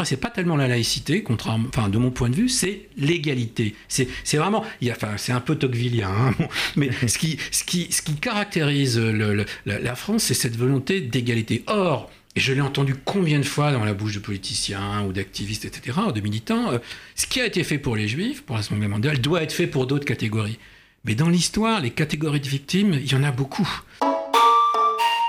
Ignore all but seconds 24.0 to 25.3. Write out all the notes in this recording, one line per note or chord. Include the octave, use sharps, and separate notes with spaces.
C#4 E4
A#4 D6
A3
A#5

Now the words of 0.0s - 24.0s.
c'est pas tellement la laïcité, contrairement, enfin, de mon point de vue, c'est l'égalité. C'est, c'est vraiment, il y a, enfin, c'est un peu tocquevillien, hein, bon, mais ce qui, ce qui, ce qui caractérise le- le- la, la France, c'est cette volonté d'égalité. Or, et je l'ai entendu combien de fois dans la bouche de politiciens ou d'activistes, etc., ou de militants, euh, ce qui a été fait pour les juifs, pour la Seconde Guerre mondiale, doit être fait pour d'autres catégories. Mais dans l'histoire, les catégories de victimes, il y en a beaucoup.